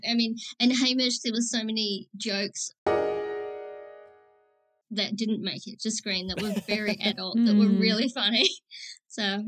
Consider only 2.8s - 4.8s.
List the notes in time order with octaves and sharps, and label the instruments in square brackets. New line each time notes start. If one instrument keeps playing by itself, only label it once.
[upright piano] G#4 A#4 D5 D#5 F#5